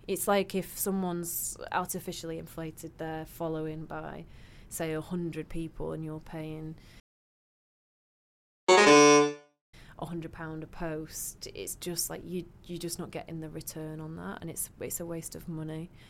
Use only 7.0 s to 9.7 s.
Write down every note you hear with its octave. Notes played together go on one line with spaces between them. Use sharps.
F#3
G#3
D3